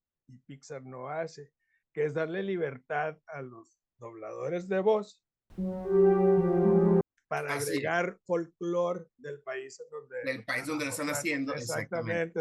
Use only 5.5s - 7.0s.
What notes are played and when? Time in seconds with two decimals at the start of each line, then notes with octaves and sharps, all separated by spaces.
5.58 F#3
5.84 G4
6.11 F#3
6.37 F3
6.64 G#3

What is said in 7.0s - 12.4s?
para agregar folclore del país en donde del país donde lo están haciendo exactamente.